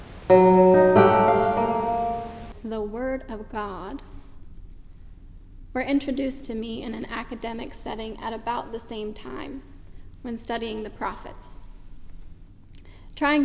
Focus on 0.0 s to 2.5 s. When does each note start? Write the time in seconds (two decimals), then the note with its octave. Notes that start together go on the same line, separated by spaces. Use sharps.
0.30 F#3
0.74 D#4
0.96 A3 G4 F#5 G5
1.28 F5
1.57 A#3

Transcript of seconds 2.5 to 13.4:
the Word of God were introduced to me in an academic setting at about the same time when studying the prophets. Trying